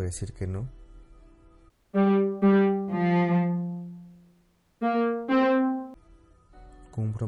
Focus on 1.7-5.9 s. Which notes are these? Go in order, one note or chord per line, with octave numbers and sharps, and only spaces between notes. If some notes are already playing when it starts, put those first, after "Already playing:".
G3
G3
F3
A#3
C4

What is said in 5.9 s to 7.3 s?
¿Cumplo